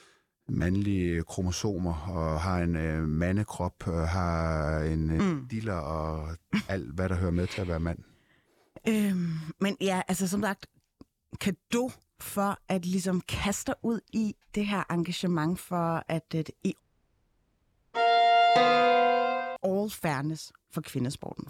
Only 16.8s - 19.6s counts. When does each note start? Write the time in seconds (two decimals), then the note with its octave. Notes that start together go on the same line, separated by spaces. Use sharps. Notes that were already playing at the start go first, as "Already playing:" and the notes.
17.95 A#4 F5
18.56 B3 C5